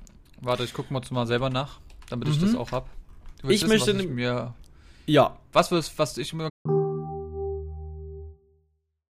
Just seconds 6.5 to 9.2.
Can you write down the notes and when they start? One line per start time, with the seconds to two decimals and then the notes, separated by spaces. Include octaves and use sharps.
6.65 D#2 G4